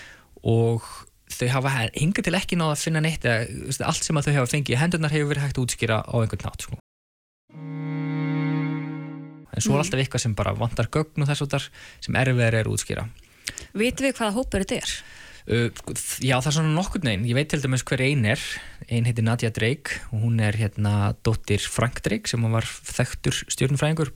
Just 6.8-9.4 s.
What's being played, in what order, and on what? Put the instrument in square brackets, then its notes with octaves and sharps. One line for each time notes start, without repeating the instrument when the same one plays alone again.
[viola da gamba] D#3 C#4